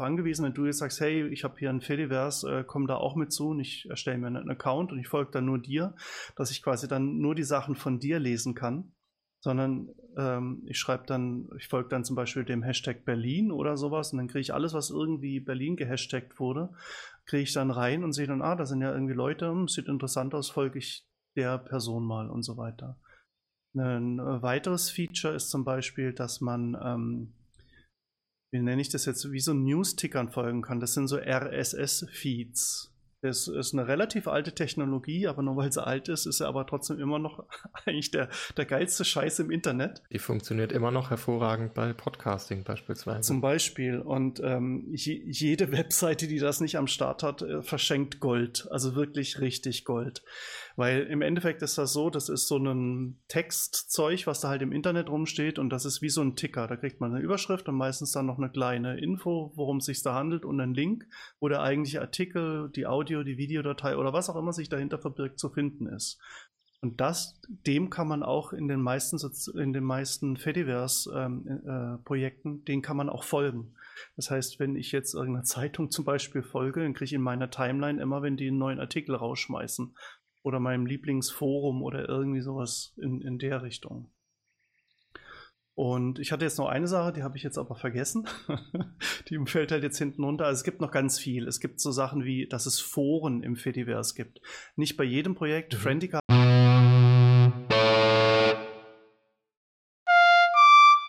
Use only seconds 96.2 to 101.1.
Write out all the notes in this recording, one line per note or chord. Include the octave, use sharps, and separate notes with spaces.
B2
A4 C#5
F5
D6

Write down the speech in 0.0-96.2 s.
angewiesen, wenn du jetzt sagst, hey, ich habe hier ein Fediverse, äh, komm da auch mit zu und ich erstelle mir einen Account und ich folge dann nur dir, dass ich quasi dann nur die Sachen von dir lesen kann sondern ähm, ich schreibe dann, ich folge dann zum Beispiel dem Hashtag Berlin oder sowas und dann kriege ich alles, was irgendwie Berlin gehashtagt wurde, kriege ich dann rein und sehe dann, ah, da sind ja irgendwie Leute, hm, sieht interessant aus, folge ich der Person mal und so weiter. Ein äh, weiteres Feature ist zum Beispiel, dass man, ähm, wie nenne ich das jetzt, wie so News-Tickern folgen kann. Das sind so RSS-Feeds. Es ist eine relativ alte Technologie, aber nur weil sie alt ist, ist sie aber trotzdem immer noch eigentlich der, der geilste Scheiß im Internet. Die funktioniert immer noch hervorragend bei Podcasting beispielsweise. Zum Beispiel. Und ähm, je, jede Webseite, die das nicht am Start hat, äh, verschenkt Gold. Also wirklich richtig Gold. Weil im Endeffekt ist das so, das ist so ein Textzeug, was da halt im Internet rumsteht und das ist wie so ein Ticker. Da kriegt man eine Überschrift und meistens dann noch eine kleine Info, worum es sich da handelt und einen Link, wo der eigentliche Artikel, die Audio Audio, die Videodatei oder was auch immer sich dahinter verbirgt, zu finden ist. Und das, dem kann man auch in den meisten, in den meisten Fediverse-Projekten, ähm, äh, den kann man auch folgen. Das heißt, wenn ich jetzt irgendeiner Zeitung zum Beispiel folge, dann kriege ich in meiner Timeline immer, wenn die einen neuen Artikel rausschmeißen. Oder meinem Lieblingsforum oder irgendwie sowas in, in der Richtung. Und ich hatte jetzt noch eine Sache, die habe ich jetzt aber vergessen. die fällt halt jetzt hinten runter. Also es gibt noch ganz viel. Es gibt so Sachen wie, dass es Foren im Fediverse gibt. Nicht bei jedem Projekt. Mhm. Friendica